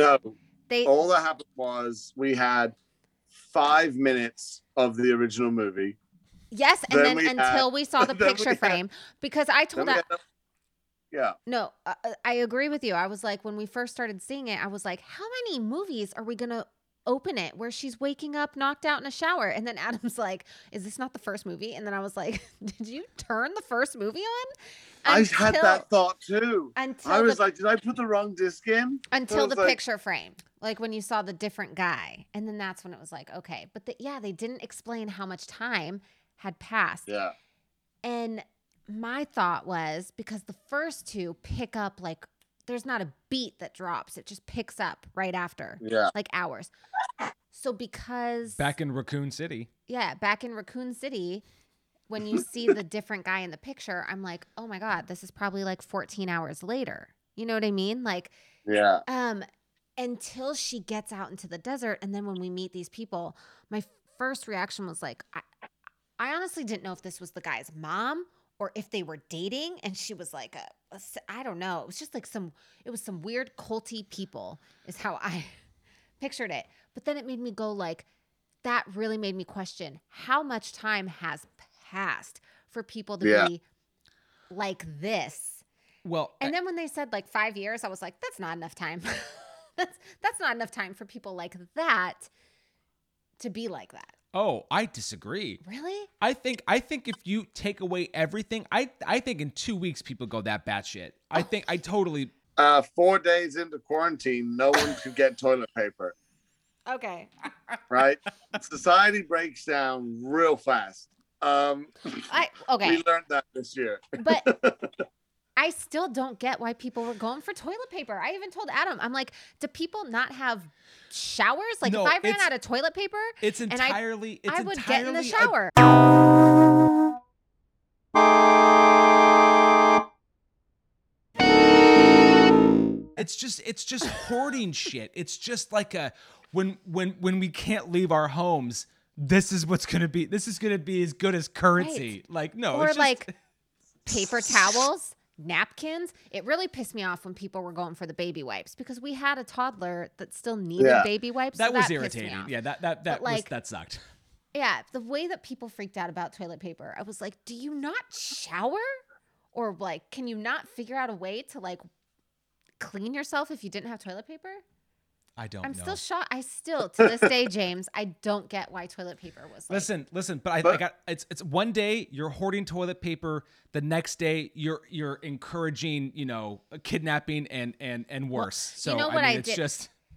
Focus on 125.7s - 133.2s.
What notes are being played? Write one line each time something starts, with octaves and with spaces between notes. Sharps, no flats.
C3 B3 D#4
A3 D#4 G#4 G5 C6 D6
D1 D#4 F#4 A4 A#4 F#5
A1